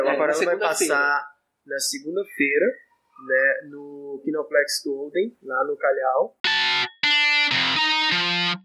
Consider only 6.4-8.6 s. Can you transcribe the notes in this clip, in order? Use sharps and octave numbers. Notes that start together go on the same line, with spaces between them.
F#4 A5
D4
F2 C3
D#4 A#5
F3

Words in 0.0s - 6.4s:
o É, Aquarela na vai passar na segunda-feira, né, no Kinoplex Golden, lá no Calhau,